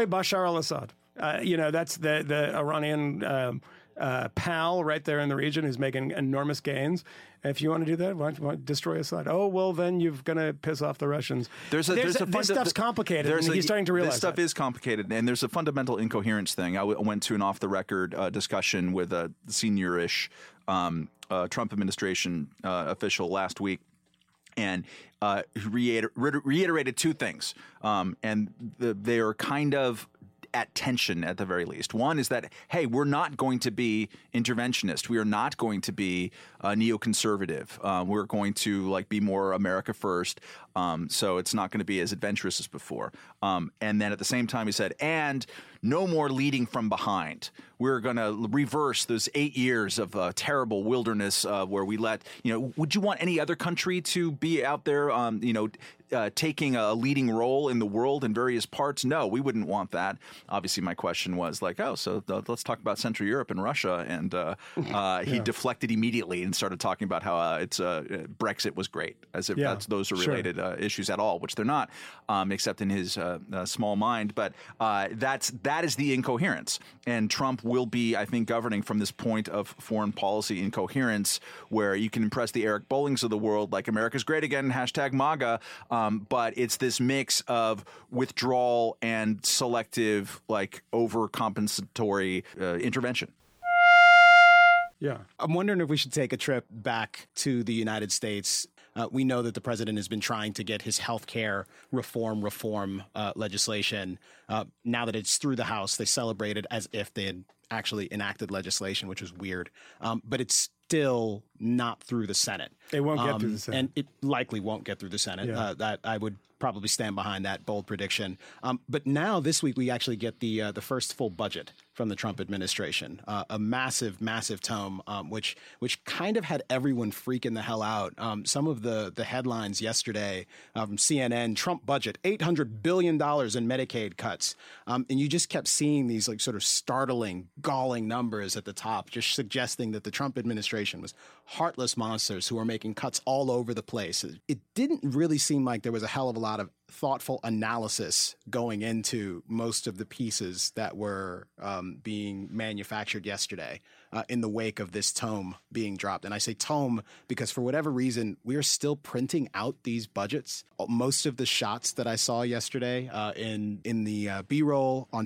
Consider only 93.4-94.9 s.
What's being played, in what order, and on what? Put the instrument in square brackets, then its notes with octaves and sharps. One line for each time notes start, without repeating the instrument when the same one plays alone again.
[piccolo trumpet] F5